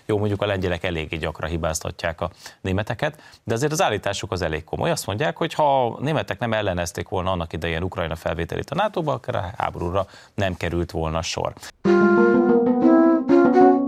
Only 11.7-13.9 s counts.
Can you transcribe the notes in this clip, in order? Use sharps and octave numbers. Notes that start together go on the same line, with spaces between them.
G3 F4
G#3
A#3
B3
A#3
B3
C4 E4
C#4 F4
B3
F#4
C#4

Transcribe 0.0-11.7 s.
Jó, mondjuk a lengyelek eléggé gyakran hibáztatják a németeket, de azért az állításuk az elég komoly. Azt mondják, hogy ha a németek nem ellenezték volna annak idején Ukrajna felvételét a NATO-ba, akkor a háborúra nem került volna sor.